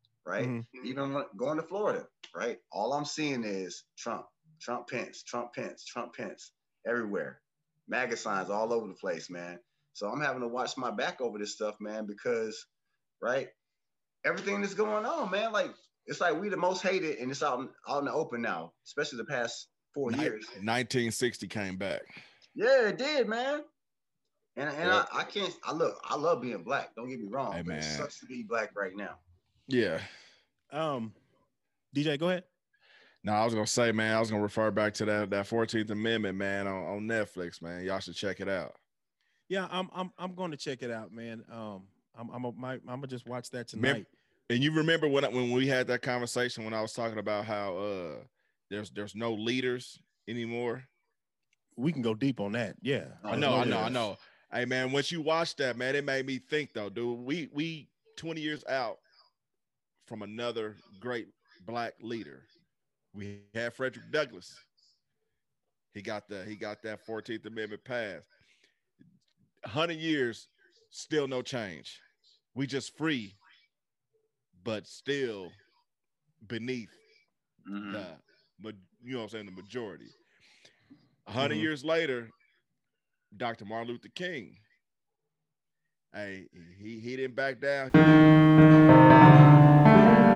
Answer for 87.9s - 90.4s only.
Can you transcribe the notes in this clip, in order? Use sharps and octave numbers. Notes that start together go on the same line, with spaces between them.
D#3
D#3
C3
C3
D3
A3
G3
A#3